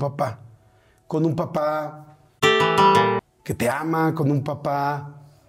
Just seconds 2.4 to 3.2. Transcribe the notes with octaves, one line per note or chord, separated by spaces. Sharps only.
A3 G4
E3
G3
A#2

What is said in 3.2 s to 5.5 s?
que te ama, con un papá